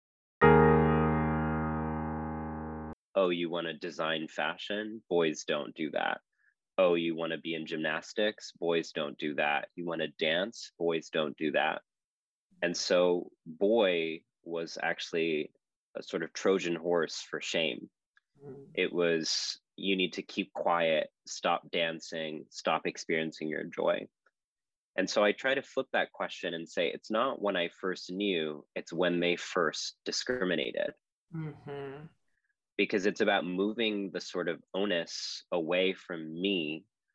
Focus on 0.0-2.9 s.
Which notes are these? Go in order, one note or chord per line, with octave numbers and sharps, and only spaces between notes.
D#2 G#4 A#4 D#6 A#6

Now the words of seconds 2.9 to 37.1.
Oh, you want to design fashion? Boys don't do that. Oh, you want to be in gymnastics? Boys don't do that. You want to dance? Boys don't do that. And so, boy was actually a sort of Trojan horse for shame. Mm. It was, you need to keep quiet, stop dancing, stop experiencing your joy. And so I try to flip that question and say, it's not when I first knew, it's when they first discriminated. Mm-hmm. Because it's about moving the sort of onus away from me